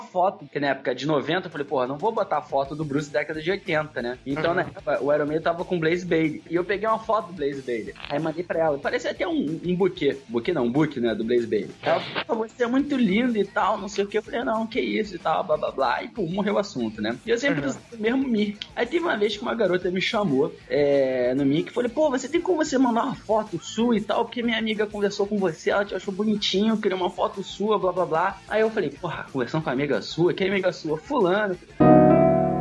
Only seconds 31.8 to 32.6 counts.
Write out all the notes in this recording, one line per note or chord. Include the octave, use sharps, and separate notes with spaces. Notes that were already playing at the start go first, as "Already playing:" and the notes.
Already playing: D#2 D3 F#3 B3 D#4
E4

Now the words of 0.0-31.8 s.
foto, que na época de 90, eu falei, porra, não vou botar foto do Bruce da década de 80, né? Então, na época, o Iron Man tava com o Blaze Bailey. E eu peguei uma foto do Blaze Bailey. Aí mandei pra ela. Parecia até um, um buquê. Buquê não, um buquê, né? Do Blaze Bailey. Ela falou, você é muito lindo e tal, não sei o que. Eu falei, não, que isso e tal, blá blá blá. E pô, morreu o assunto, né? E eu sempre usei o mesmo Mirk. Aí teve uma vez que uma garota me chamou é, no Mirk e falou: pô, você tem como você mandar uma foto sua e tal? Porque minha amiga conversou com você, ela te achou bonitinho, queria uma foto sua, blá blá blá. Aí eu falei, porra, conversando com a amiga sua, que amiga sua? Fulano, não